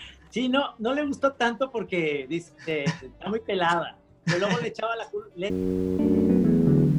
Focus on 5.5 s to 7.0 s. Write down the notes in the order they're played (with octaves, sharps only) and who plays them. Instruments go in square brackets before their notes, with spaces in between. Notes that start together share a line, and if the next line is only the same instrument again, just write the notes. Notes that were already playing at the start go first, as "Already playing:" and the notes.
Already playing: [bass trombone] F#2
[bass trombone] F#2 [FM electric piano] A3 D4
[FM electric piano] A3 D4
F#3 B3
[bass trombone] E2 [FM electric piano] E3 A3
[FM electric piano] D3 F#3